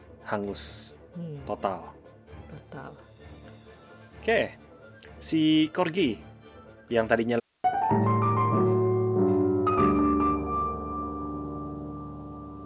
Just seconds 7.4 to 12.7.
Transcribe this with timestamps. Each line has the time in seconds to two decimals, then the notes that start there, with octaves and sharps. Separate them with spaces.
7.64 F#5
7.73 G5
7.82 A5
7.89 A2 G3 A#5
8.06 C6
8.22 D6
8.37 C6
8.52 A2 F#3
9.16 G2 F#3
9.67 D#6
9.77 D2 D3 G3 D6
9.99 D6
10.20 D6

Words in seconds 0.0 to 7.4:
hangus Hmm, total. Total. Oke, si Corgi yang tadinya